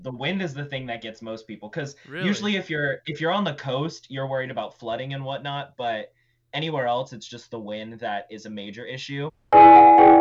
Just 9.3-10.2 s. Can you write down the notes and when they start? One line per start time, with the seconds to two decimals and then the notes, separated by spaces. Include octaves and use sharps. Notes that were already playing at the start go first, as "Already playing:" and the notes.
9.52 E4 G#4 B4 D5 G#5
9.76 F#5
9.98 E4 G#4 B4 D5 G5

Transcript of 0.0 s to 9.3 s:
The wind is the thing that gets most people. Because Really? usually if you're if you're on the coast, you're worried about flooding and whatnot. But anywhere else, it's just the wind that is a major issue.